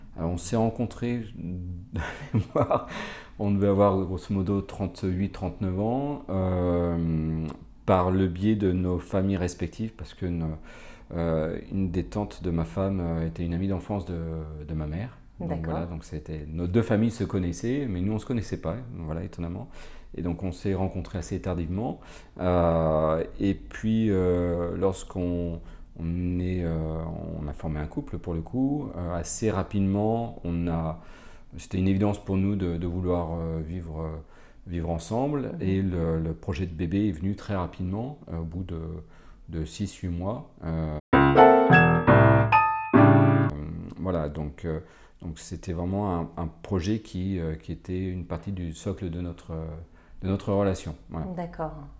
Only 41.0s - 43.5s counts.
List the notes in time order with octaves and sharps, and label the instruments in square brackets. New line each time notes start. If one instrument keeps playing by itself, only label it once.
[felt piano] C#2
A#3 C4 A4 E5 F#5 A5
E1 F#5 G#6 E7
C2 A2
A5 D#6 D#7
A2 C#3 G3 D4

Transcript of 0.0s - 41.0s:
Alors, on s'est rencontrés, on devait avoir grosso modo 38-39 ans, euh, par le biais de nos familles respectives, parce que euh, une des tantes de ma femme euh, était une amie d'enfance de, de ma mère. Donc voilà, donc c'était nos deux familles se connaissaient, mais nous on se connaissait pas, voilà étonnamment. Et donc on s'est rencontrés assez tardivement. Euh, et puis lorsqu'on on est, euh, on a formé un couple pour le coup. Euh, assez rapidement, on a, c'était une évidence pour nous de, de vouloir euh, vivre, vivre ensemble. Et le, le projet de bébé est venu très rapidement, au bout de, de 6-8 mois.